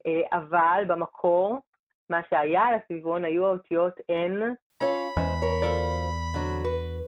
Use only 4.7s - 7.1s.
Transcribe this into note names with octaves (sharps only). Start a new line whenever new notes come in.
C#4 F4 A4 C#5 F5 B5
E2 G#3 C#4 C5
A#4 C#5
D2 F4 A4 A#4 C5 D5
D3 F#3 C4
F#4 B4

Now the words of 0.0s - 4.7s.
אה, אבל במקור, מה שהיה על הסביבון היו האותיות N,